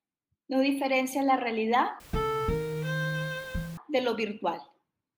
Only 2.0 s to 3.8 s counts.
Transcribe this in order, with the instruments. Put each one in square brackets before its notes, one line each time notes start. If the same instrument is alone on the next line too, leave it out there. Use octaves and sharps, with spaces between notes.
[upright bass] C#3 [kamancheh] A4
[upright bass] D#3 [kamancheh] A#4
[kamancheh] C5
[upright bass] E3